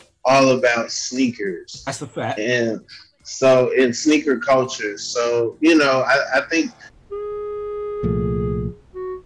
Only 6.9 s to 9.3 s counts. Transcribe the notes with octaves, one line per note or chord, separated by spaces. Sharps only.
G#4
C2 A#2 F3 A3
F#4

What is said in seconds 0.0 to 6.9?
all about sneakers. That's the fact. And so in sneaker culture. So, you know, I, I think